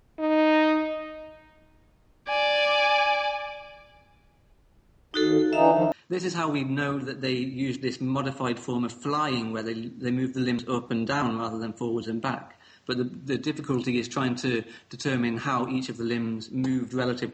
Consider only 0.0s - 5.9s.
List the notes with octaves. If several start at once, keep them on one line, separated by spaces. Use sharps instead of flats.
D#4
D5 G#5 D6
D#2 D#4 F#4 A4
D3 E3 D#4 E5 F5
D#3 F3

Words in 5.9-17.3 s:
this is how we know that they used this modified form of flying, where they they move the limbs up and down rather than forwards and back. But the, the difficulty is trying to determine how each of the limbs moved relative